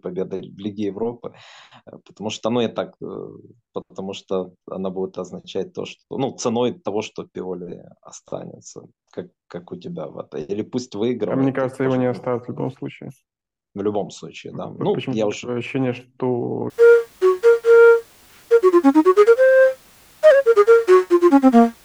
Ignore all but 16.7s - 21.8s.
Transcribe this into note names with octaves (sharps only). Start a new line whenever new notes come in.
A#4
F#4
A#4
A#4
A#4
F#4
F4
C#4
D#4
F#4
G#4
A#4
C5
D#5
C5
C#5
A#4
G#4
A#4
F#4
F4
F4
C#4
C4
A#3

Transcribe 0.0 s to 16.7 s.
победы в Лиге Европы, э, потому что, ну, и так, э, потому что она будет означать то, что, ну, ценой того, что Пиоли останется. Как, как у тебя в это? Или пусть выиграет. А мне кажется, его не оставят в любом случае в любом случае, да. Ну, Почему я уже... ощущение, что